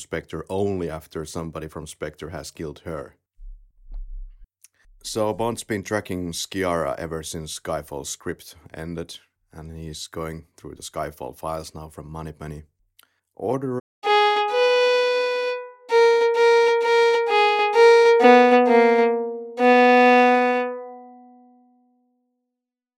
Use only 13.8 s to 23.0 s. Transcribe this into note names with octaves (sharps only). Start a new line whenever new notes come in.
G#4
B4
A#4
A#4
A#4
G#4
A#4
B3
A#3
B3